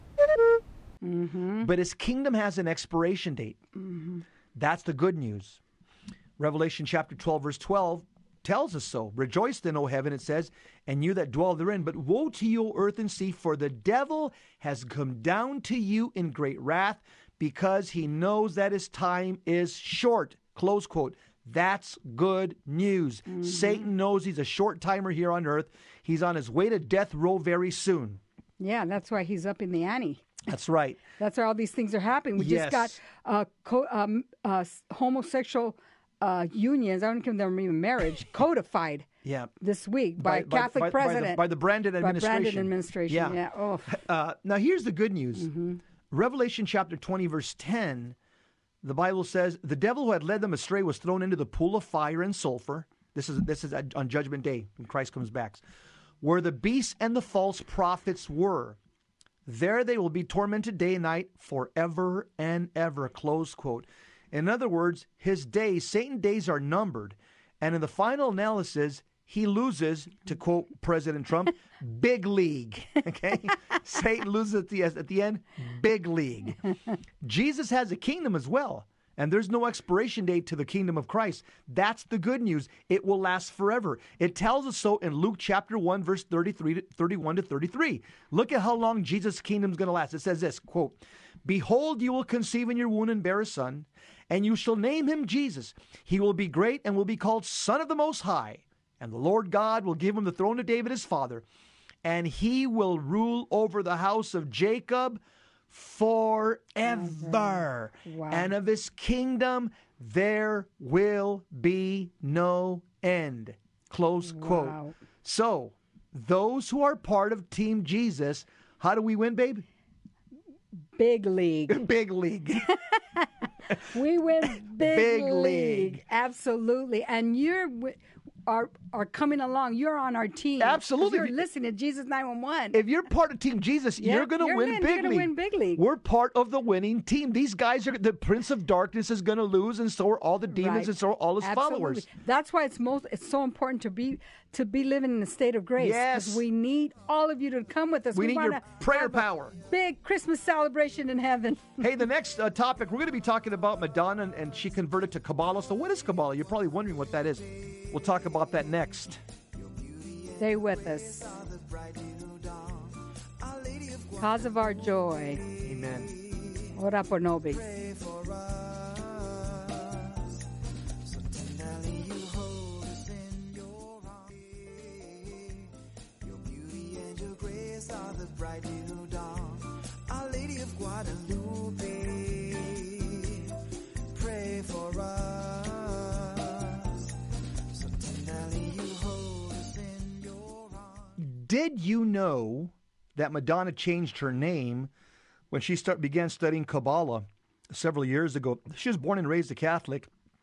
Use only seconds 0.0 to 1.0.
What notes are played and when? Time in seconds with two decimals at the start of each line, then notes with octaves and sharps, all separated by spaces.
0.18 D5
0.28 D#5
0.37 A#4